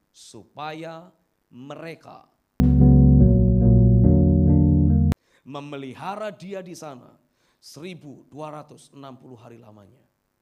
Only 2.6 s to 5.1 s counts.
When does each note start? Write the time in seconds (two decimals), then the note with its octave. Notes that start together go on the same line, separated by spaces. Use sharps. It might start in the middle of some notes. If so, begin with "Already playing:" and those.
Already playing: C#2 C#3 F#3 B3
2.79 C#2 C#3 F#3 B3
3.20 A#1 A#2 F#3 A#3
3.61 A#1 A#2 F#3 A#3
4.04 E2 D3 F#3 A#3 D4
4.45 E2 D3 F#3 A#3 D4
4.86 E2 D3 G3 A#3